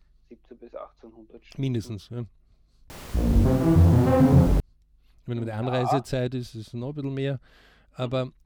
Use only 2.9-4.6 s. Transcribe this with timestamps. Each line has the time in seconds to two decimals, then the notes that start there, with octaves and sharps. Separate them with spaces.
3.14 A#1
3.30 F#1
3.45 C3
3.60 E3
3.76 F2
3.93 B2
4.06 C4
4.20 C#3
4.32 F2
4.46 G1